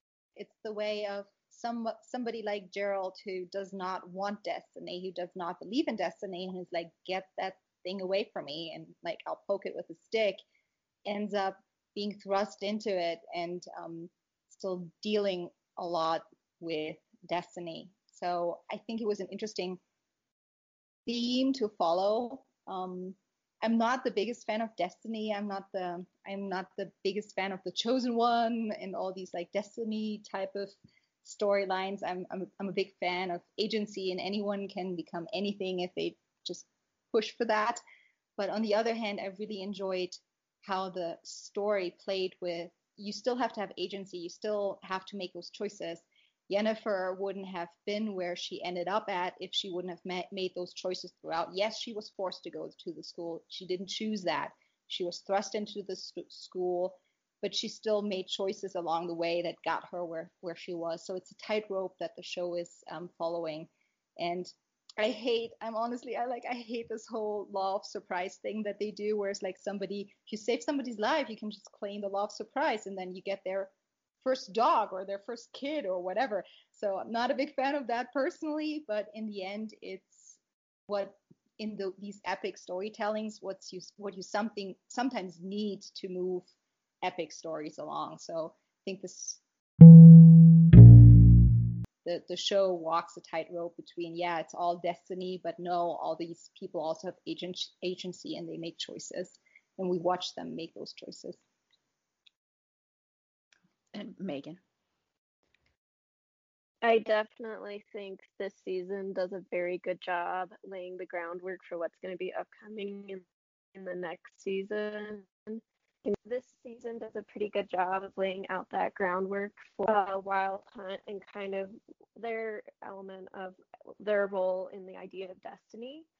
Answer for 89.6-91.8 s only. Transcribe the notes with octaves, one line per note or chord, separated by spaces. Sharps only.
E3
A#1 A#2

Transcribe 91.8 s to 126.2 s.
the, the show walks a tightrope between yeah it's all destiny but no all these people also have agent, agency and they make choices and we watch them make those choices and megan i definitely think this season does a very good job laying the groundwork for what's going to be upcoming in, in the next season this season does a pretty good job of laying out that groundwork for uh, Wild Hunt and kind of their element of their role in the idea of destiny.